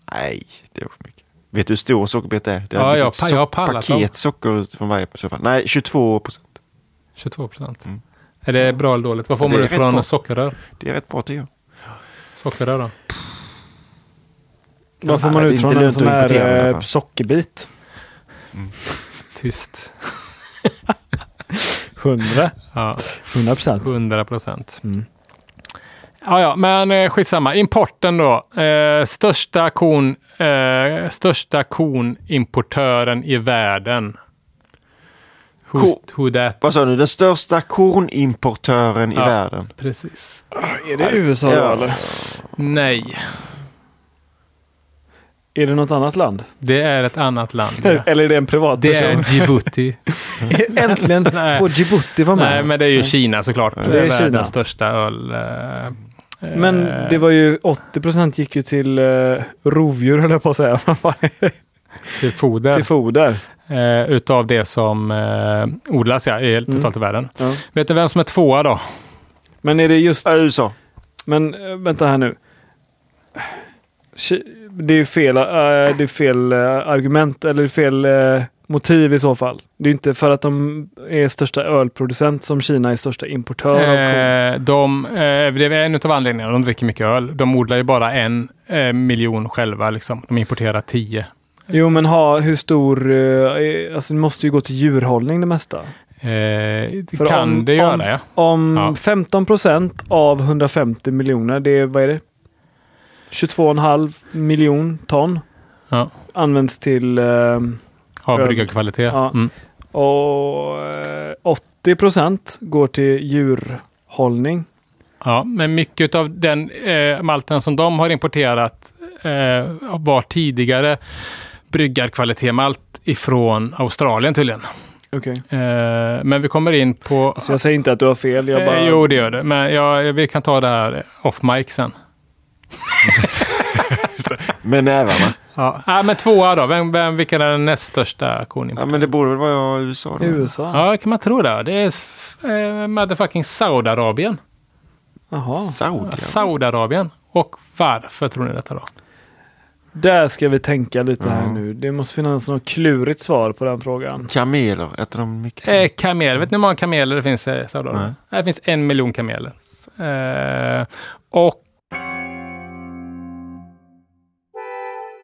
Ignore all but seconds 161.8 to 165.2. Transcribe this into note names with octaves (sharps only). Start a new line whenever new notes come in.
F2 C4 F4 G4 C#5 F#5
G4 A4 B4 G5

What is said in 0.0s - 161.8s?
Nej, det var för mycket. Vet du hur stor sockerbeta är? Det Ja, jag har- jag har pallat paket socker ut från varje fall. Nej, 22 procent. 22 procent. Mm. Är det bra eller dåligt? Vad får man ut från bra. sockerrör? Det är rätt bra tycker jag. Sockerrör då? Vad får man ut från en sån här eh, sockerbit? Tyst. 100. Ja, 100 procent. 100 procent. Mm. Ja, ja, men eh, skitsamma. Importen då. Eh, största kon, eh, största konimportören i världen. Who's, who that? Vad sa du? Den största kornimportören i Ja. världen? Precis. Är det USA då Ja. eller? Nej, Är det något annat land? det är ett annat land. ja. Eller är det en privat Det är person? Djibouti. Äntligen får Djibouti vara med. Nej, men det är ju Kina såklart. det Det är är Kina. världens största öl. eh, Men eh, det var ju 80 procent gick ju till uh, rovdjur höll jag på att säga. till foder. till foder. eh, utav det som eh, odlas ja, i, totalt i världen. Ja. Vet ni vem som är tvåa då? Men är det just... USA. Men vänta här nu. Ki- Det är fel, äh, det är fel äh, argument eller fel äh, motiv i så fall. Det är inte för att de är största ölproducent som Kina är största importör av. Eh, de, eh, det är en av anledningarna. De dricker mycket öl. De odlar ju bara en eh, miljon själva. Liksom. De importerar tio. Jo, men ha hur stor... eh, alltså det måste ju gå till djurhållning det mesta. Eh, det För kan om- det göra, om- ja. Om Ja. 15 procent av 150 miljoner, det är vad är det? 22,5 miljon ton ja. används till eh, Öl. bryggarkvalitet. Ja. Mm. och eh, 80 procent går till djurhållning. Ja, men mycket av den eh, malten som de har importerat eh, var tidigare bryggarkvalitetmalt ifrån Australien tydligen. Okej. Eh, men vi kommer in på... Så jag säger inte att du har fel. Jag bara... eh, jo, det gör det. Men jag, vi kan ta det här off mic sen. Med nävarna. Ja, ah, men tvåa då. Vem, vem, vilken är den näst största Ja, konimportören? men det borde väl vara USA då? USA? Ja, kan man tro det. Det är eh, motherfucking Saudiarabien. Jaha. Saudi. Saudiarabien. Och varför tror ni detta då? Där ska vi tänka lite här Ja. nu. Det måste finnas något klurigt svar på den frågan. Kameler, äter de mycket? Eh, kamel. Vet ni hur många kameler det finns i Saudiarabien? Det finns en miljon kameler. Eh, och